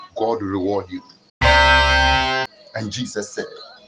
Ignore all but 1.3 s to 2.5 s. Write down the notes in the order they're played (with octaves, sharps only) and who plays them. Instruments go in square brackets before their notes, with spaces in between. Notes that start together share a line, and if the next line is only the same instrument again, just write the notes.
[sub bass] C#2 [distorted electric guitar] C3 [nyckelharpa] C5 [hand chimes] D5 B6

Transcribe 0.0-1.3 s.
God will reward you.